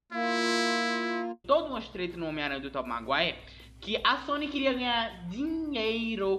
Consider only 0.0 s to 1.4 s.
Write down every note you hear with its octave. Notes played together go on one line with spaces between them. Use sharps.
A#3 E4 F4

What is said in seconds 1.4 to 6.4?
todo um estreito no Homem-Aranha do Tom Maguire que a Sony queria ganhar dinheiro